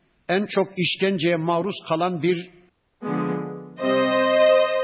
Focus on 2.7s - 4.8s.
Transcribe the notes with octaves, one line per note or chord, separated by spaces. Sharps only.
D3 F3 G#3 B3
C3 G3 C4 C5 D#5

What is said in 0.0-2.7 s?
en çok işkenceye maruz kalan bir